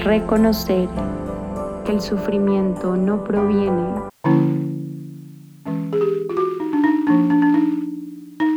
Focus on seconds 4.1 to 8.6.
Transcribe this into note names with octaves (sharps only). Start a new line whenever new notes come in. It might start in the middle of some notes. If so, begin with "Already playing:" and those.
D3 F3 A#3 C#4 E4
E3 G#3 C#4
G#4
G4
F4
F#4
D#4
D4
D#4
F3 A#3 D4
D4
D4
D#4
D#4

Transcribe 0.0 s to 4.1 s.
reconocer que el sufrimiento no proviene